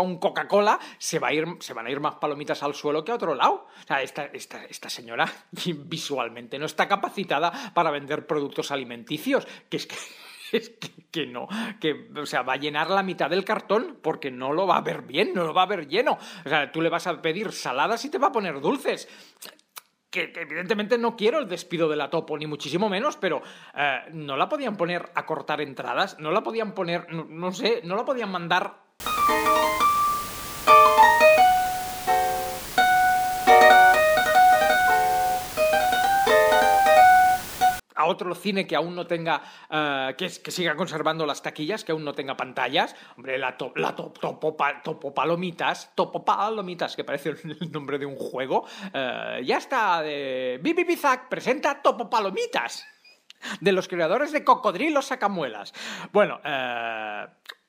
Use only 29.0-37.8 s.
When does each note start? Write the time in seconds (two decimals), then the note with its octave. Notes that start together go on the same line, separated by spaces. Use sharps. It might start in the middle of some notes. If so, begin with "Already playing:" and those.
29.06 D#6
29.17 D6
29.28 D#4 A4 D#5 C6
29.46 D6
29.56 A#5
29.62 C6
29.80 D6
30.67 A4 D#5 D6
30.85 C6
30.98 A5
31.03 A#5
31.20 D#5
31.38 F#5
32.07 F#4 A4 C5
32.78 F#5
33.47 F#4 A#4 D5 D#5
33.61 D#5
33.70 F#5
33.94 D#5
34.17 F#5
34.26 D#5
34.35 F#5
34.52 D#5
34.61 G5
34.70 F#5
34.88 F#4 A4 C5
35.57 D#5
35.73 G5
35.80 F#5
35.92 F#5
36.04 G5
36.27 A4 C5 D#5 A5
36.52 F#5
36.62 G5
36.86 D#5
36.97 F#5
37.61 F#5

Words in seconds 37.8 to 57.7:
a otro cine que aún no tenga, eh, que, que, siga conservando las taquillas, que aún no tenga pantallas. Hombre, la, la topo, palomitas, topo palomitas, que parece el nombre de un juego, eh, ya está. De... Bibi Bizak presenta topo palomitas. De los creadores de Cocodrilos Sacamuelas. Bueno, eh,